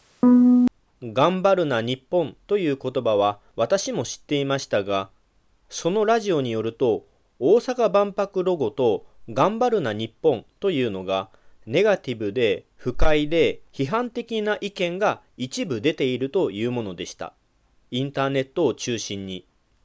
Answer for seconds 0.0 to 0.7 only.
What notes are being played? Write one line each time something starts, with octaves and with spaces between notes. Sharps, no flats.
B3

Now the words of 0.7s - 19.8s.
頑張るな日本という言葉は私も知っていましたが、そのラジオによると、大阪万博ロゴと頑張るな日本というのがネガティブで不快で批判的な意見が一部出ているというものでした。インターネットを中心に。